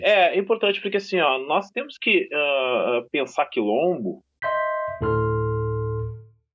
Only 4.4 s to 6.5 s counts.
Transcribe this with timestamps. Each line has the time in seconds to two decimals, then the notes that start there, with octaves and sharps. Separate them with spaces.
4.42 D#5 E5 C6 G6 B6
5.01 D2 A2 A4 C6 F6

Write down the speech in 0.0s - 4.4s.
É importante porque, assim, ó, nós temos que uh, pensar quilombo,